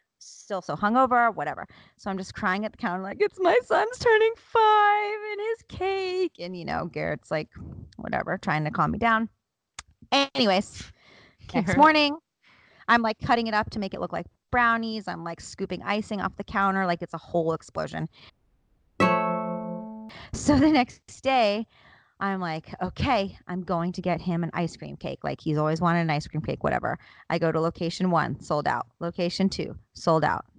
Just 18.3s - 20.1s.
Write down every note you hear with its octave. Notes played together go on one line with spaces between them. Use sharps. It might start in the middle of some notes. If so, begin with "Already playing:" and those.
F3 A3 C5 C#5 E5